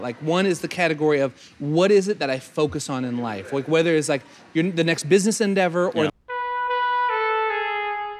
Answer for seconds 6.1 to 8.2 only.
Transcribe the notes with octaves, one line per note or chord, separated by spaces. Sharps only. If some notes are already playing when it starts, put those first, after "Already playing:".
B4
B4
A4
G#4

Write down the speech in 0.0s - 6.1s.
Like one is the category of what is it that I focus on in life, like whether it's like your the next business endeavor or Yeah.